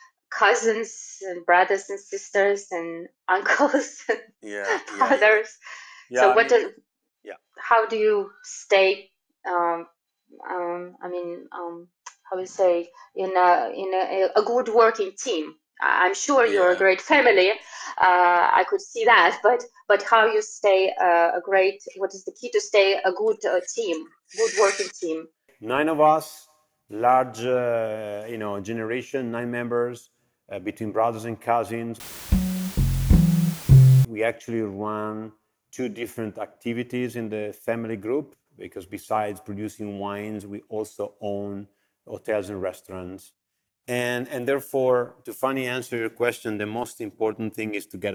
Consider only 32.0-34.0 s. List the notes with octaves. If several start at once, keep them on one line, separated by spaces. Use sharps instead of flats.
F#3
F1
E3 F#3
C3 F3